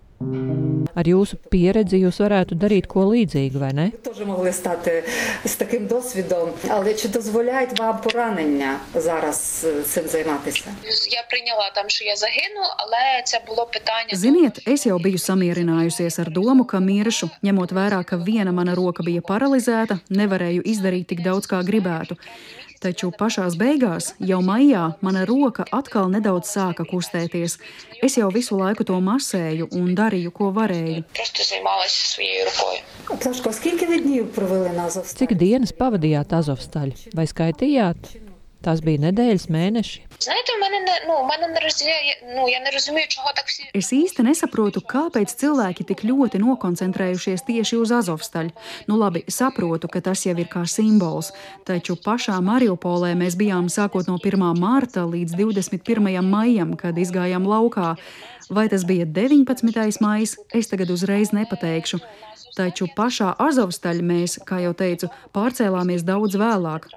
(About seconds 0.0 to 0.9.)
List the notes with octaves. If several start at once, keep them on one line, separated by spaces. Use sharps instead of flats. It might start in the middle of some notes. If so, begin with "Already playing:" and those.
C3
D#3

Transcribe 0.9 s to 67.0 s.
Ar jūsu pieredzi jūs varētu darīt ko līdzīgu, vai ne? Ziniet, es jau biju samierinājusies ar domu, ka miršu, ņemot vērā, ka viena mana roka bija paralizēta, nevarēju nevarēju izdarīt tik daudz, kā gribētu. Taču pašā beigās, jau maijā, mana roka atkal nedaudz sāka kustēties. Es jau visu laiku to masēju un darīju, ko varēju. Cik dienas pavadījāt Azovstaļā? Vai skaitījāt? Tās bija nedēļas, mēneši. Знаєте, у мене не ну у мене не розділяє. Ну я не розумію, чого так всі Es īsti nesaprotu, kāpēc cilvēki tik ļoti nokoncentrējušies tieši uz Azovstaļu. Nu, labi, saprotu, ka tas jau ir kā simbols, taču pašā Mariupolē mēs bijām sākot no 1. mārta līdz 21. maijam, kad izgājām laukā. Vai tas bija 19. maijs, es tagad uzreiz nepateikšu. Taču pašā Azovstaļā mēs, kā jau teicu, pārcēlāmies daudz vēlāk.